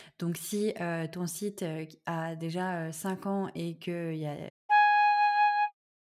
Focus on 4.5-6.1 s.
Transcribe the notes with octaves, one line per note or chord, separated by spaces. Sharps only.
G#5